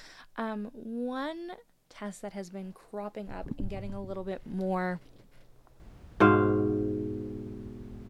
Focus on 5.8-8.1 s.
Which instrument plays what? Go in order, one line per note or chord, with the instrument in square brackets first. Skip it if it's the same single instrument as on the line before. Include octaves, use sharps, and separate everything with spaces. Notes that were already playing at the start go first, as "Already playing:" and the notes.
[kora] G#2 B2 C5 F5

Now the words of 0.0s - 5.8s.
Um, one test that has been cropping up and getting a little bit more